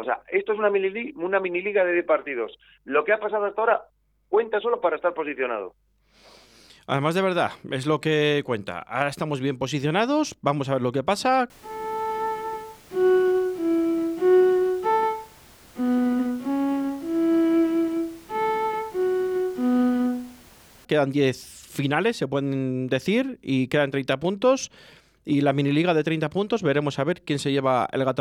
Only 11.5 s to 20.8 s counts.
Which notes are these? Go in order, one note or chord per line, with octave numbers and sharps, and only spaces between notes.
A4
F#4
E4
F#4
A4
B3
C#4
E4
A4
F#4
B3